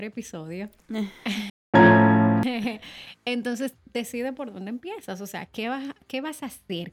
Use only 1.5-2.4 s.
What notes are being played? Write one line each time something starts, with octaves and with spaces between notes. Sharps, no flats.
A2 F3 C#4 A#5 G#6